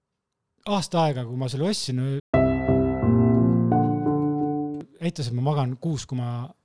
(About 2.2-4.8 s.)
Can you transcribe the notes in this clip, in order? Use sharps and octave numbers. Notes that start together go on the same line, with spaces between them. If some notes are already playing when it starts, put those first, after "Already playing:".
C2 E5
C2
A#2
F3
D3 F#5
D3
D3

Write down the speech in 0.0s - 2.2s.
aasta aega, kui ma selle ostsin,